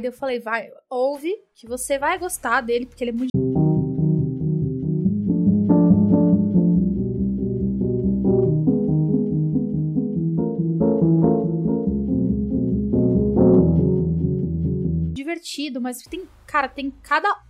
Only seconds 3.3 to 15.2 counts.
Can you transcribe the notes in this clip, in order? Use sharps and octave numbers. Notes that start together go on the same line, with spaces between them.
C3
D#3 F#3
C3
D#3 F#3
C3
D#3 F#3
C3
D#3 F#3
G#2
F3 A3 D4
G#2
F3 A3 D4
G#2
F3 A3 D4
G#2
F3 A3 D4
C2
B2 G3
C2
B2 G3
C2
B2 G3
C2
B2 G3
D#3
G#3 B3
D#3
G#3 B3
D#3
G#3 B3
D#3
G#3 B3
E3
A3 C#4 F4 A#4
E3
A3 C#4 F4 A#4
E3
A3 C#4 F4 A#4
E3
A3 C#4 F4 A#4
C#2
B2 F#3 A3 C4
C#2
B2 F#3 A3 C4
C#2
B2 F#3 A3 C4
C#2
B2 F#3 A3 C4
E2
C#3 F#3
E2
C#3 F#3
E2
C#3 F#3
E2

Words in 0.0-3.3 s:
E daí eu falei, vai, ouve, que você vai gostar dele, porque ele é muito